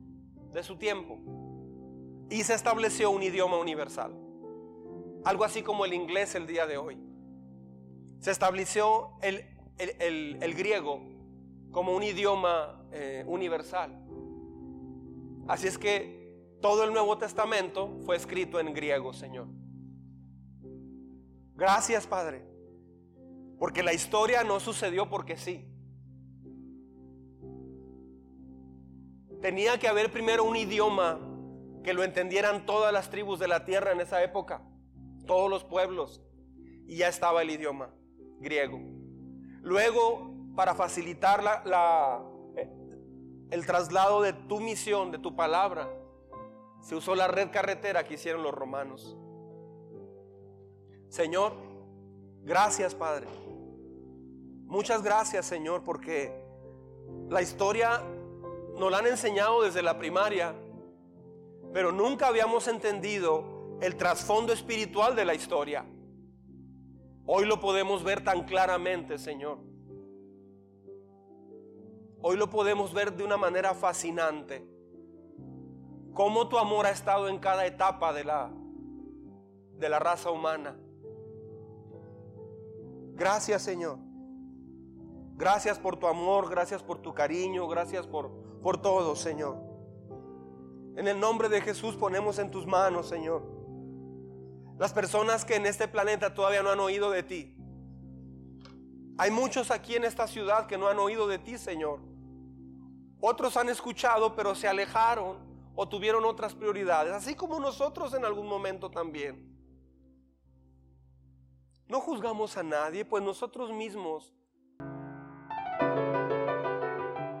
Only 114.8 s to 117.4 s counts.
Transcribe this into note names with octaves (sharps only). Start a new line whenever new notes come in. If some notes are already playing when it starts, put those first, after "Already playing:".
Already playing: C#2 C#3 E3
A5
G5
F#5
E5
D2 C#3 E3 B4 D5
A4 C#5
G4 B4
A4 C#5
B4 D5
G4 B4
F#4 A4
G4 B4
D3 E5 G5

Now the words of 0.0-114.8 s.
de su tiempo y se estableció un idioma universal. Algo así como el inglés el día de hoy se estableció el, griego como un idioma eh, universal. Así es que todo el Nuevo Testamento fue escrito en griego, Señor. Gracias, Padre, porque la historia no sucedió porque sí. Tenía que haber primero un idioma que lo entendieran todas las tribus de la tierra en esa época, todos los pueblos, y ya estaba el idioma griego. Luego, para facilitar la, el traslado de tu misión, de tu palabra. Se usó la red carretera que hicieron los romanos. Señor, gracias Padre. Muchas gracias Señor porque la historia nos la han enseñado desde la primaria, pero nunca habíamos entendido el trasfondo espiritual de la historia. Hoy lo podemos ver tan claramente, Señor. Hoy lo podemos ver de una manera fascinante. Cómo tu amor ha estado en cada etapa de la, de la raza humana. Gracias, Señor. Gracias por tu amor, gracias por tu cariño, gracias por, por todo, Señor. En el nombre de Jesús ponemos en tus manos, Señor, las personas que en este planeta todavía no han oído de ti. Hay muchos aquí en esta ciudad que no han oído de ti, Señor. Otros han escuchado, pero se alejaron o tuvieron otras prioridades, así como nosotros en algún momento también. No juzgamos a nadie, pues nosotros mismos